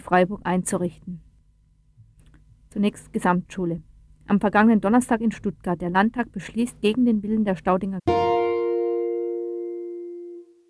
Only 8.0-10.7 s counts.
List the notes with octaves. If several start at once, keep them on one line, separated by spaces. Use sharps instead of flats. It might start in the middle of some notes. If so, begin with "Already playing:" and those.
F4 A#4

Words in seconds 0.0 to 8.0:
Freiburg einzurichten. Zunächst Gesamtschule. Am vergangenen Donnerstag in Stuttgart. Der Landtag beschließt gegen den Willen der Staudinger